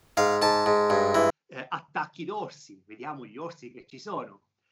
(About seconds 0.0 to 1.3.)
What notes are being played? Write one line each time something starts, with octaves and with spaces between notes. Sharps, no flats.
G#2 F5
G#2 A5
G#2
G2
E3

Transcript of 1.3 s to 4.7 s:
eh, attacchi d'orsi. Vediamo gli orsi che ci sono.